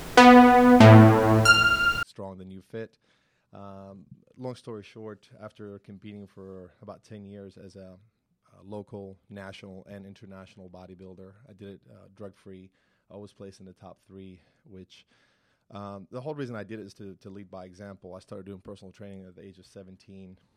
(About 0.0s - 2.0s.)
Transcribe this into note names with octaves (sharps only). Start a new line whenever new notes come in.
B3
A2
F6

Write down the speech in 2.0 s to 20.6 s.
Strong the New Fit. Um, long story short, after competing for about ten years as a uh, local, national, and international bodybuilder. I did it uh, drug free, I was placed in the top three, which um, the whole reason I did it is to, to lead by example. I started doing personal training at the age of 17,